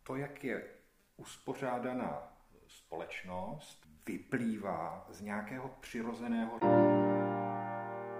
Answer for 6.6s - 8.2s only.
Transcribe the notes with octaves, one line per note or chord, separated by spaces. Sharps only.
A#2 G3 D4 F4 A#5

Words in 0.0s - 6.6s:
to, jak je uspořádaná společnost, vyplývá z nějakého přirozeného